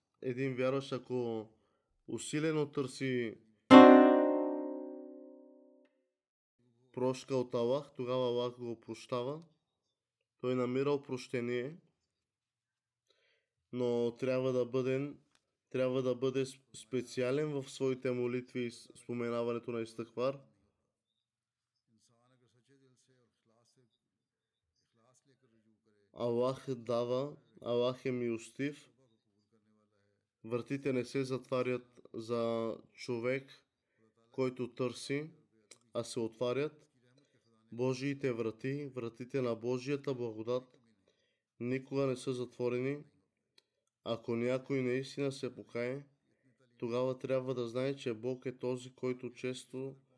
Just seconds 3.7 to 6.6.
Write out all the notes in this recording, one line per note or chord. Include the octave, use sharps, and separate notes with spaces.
C4 D4 D#4 F#4